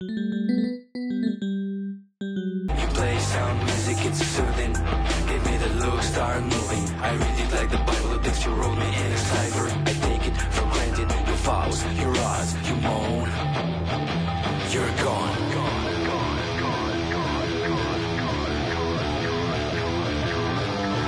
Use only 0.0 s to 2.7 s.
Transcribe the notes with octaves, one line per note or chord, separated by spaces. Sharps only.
F#3
A3
G3
G3
B3
A3
B3
B3
G3
A3
G3
G3
G3
F#3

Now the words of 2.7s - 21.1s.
You play sound music, it's soothing. The look, start moving. I read it like the Bible, the text you wrote me in a cipher. I take it for granted. Your vows, your odds, you moan. You're gone.